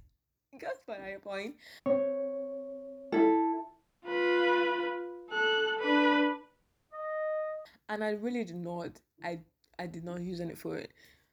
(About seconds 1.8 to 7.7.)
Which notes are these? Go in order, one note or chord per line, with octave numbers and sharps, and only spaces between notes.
C4 C#5 C#6
E4 A4
F4 B4
A4 F#6
D4 B4
D#5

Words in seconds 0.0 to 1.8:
Got spoiled at a point.